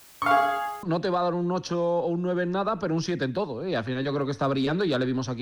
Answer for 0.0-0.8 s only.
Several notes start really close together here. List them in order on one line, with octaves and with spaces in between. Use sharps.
C#6 F5 G#4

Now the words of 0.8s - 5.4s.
No te va a dar un 8 o un 9 en nada, pero un 7 en todo, Y al final yo creo que está brillando, y ya le vimos aquí